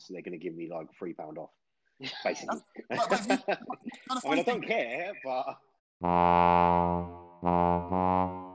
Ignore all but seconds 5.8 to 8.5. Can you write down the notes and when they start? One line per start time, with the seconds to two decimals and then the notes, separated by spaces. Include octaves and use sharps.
6.03 F2
7.43 F2
7.91 F#2